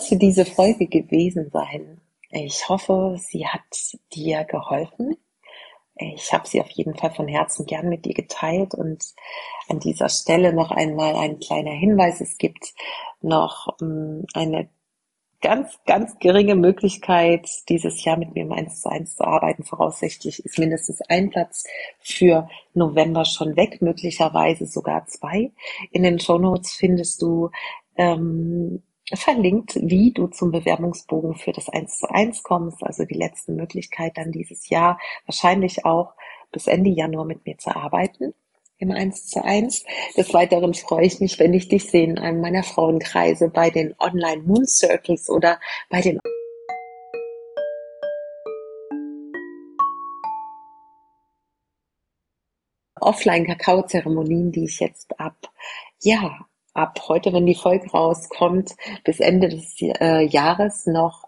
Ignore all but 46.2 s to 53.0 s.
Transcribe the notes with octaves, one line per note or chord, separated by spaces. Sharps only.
A#4
F#5
A#4
D5
D5
A4
D4
F4
C#6
A5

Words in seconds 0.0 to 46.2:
für diese Folge gewesen sein. Ich hoffe, sie hat dir geholfen. Ich habe sie auf jeden Fall von Herzen gern mit dir geteilt und an dieser Stelle noch einmal ein kleiner Hinweis. Es gibt noch ähm, eine ganz, ganz geringe Möglichkeit, dieses Jahr mit mir im 1 zu 1 zu arbeiten. Voraussichtlich ist mindestens ein Platz für November schon weg, möglicherweise sogar zwei. In den Show Notes findest du ähm, verlinkt, wie du zum Bewerbungsbogen für das 1 zu 1 kommst, also die letzte Möglichkeit dann dieses Jahr, wahrscheinlich auch bis Ende Januar mit mir zu arbeiten im 1 zu 1. Des Weiteren freue ich mich, wenn ich dich sehe in einem meiner Frauenkreise bei den Online Moon Circles oder bei den